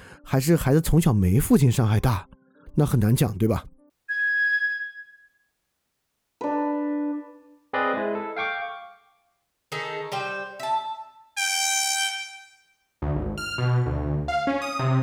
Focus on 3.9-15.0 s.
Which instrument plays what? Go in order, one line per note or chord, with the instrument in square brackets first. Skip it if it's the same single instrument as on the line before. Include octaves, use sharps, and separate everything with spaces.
[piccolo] G#6
[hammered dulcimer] D4 B4
[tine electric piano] C4 G#4 B4 D5 D#5
G#3 E4
A4
F5 G5 C#6 D6
[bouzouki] D#3 D#4 G#4 A4
G3 C5 G5
E5 A5
[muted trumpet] G5
[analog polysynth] D2
G#1
F6
B2
D2
F5
C#4
D#6
C3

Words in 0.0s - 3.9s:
还是孩子从小没父亲伤害大？那很难讲，对吧？